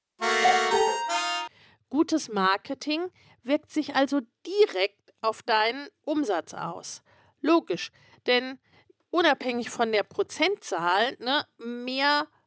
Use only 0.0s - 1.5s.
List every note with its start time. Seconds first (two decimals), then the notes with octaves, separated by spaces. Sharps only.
0.22 A3 A#3 F#4
0.42 F5 F#5
0.71 G4 A4 A#5
0.87 C5
1.09 D#4 F4